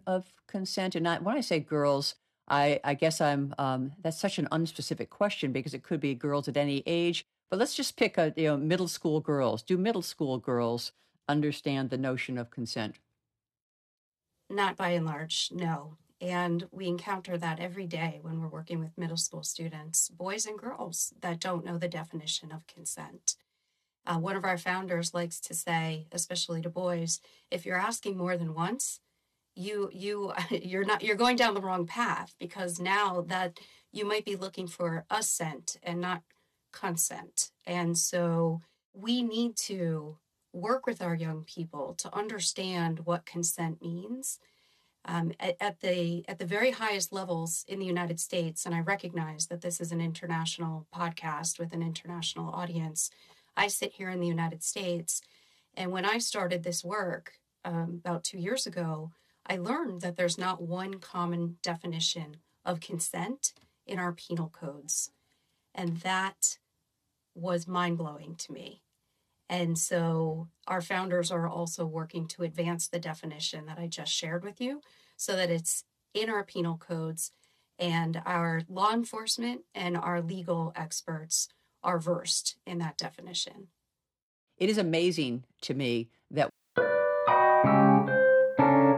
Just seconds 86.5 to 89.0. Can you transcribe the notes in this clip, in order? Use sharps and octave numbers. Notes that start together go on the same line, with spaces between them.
B4 D5
F#4 D#5 G5 B5 D#6
C#3 G#3 G4 E6
C5
C#3 C#4 D4 A4 A#4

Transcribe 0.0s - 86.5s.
of consent? And I, when I say girls, I, I guess I'm um, that's such an unspecific question because it could be girls at any age. But let's just pick a you know middle school girls. Do middle school girls understand the notion of consent? Not by and large, no. And we encounter that every day when we're working with middle school students, boys and girls that don't know the definition of consent. Uh, one of our founders likes to say, especially to boys, if you're asking more than once, you you you're not you're going down the wrong path because now that you might be looking for assent and not consent. And so we need to work with our young people to understand what consent means um, at, at, the at the very highest levels in the United States, and I recognize that this is an international podcast with an international audience. I sit here in the United States, and when I started this work um, about two years ago, I learned that there's not one common definition of consent in our penal codes, and that was mind blowing to me. And so our founders are also working to advance the definition that I just shared with you so that it's in our penal codes and our law enforcement and our legal experts are versed in that definition. It is amazing to me that